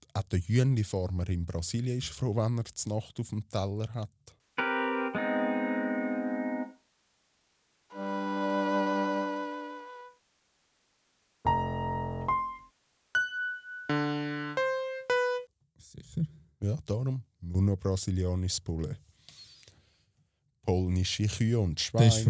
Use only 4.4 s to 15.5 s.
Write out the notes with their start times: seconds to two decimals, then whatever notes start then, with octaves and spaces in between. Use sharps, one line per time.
4.58 C4 G4 A#4 B4
5.15 G#3 B3 C4 D#4
7.95 G3 D4 B4
11.45 F1 A#5
12.28 C6
13.15 F#6
13.89 D3
14.57 C5
15.10 B4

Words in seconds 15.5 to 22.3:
Sicher. Ja, darum nur noch brasilianisches Poulet. Polnische Kühe und Der ist Schweine.